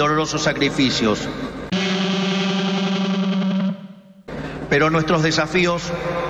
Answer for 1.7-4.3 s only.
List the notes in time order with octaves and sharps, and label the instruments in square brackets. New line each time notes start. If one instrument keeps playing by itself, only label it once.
[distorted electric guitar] F#3 G3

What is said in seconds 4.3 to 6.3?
Pero nuestros desafíos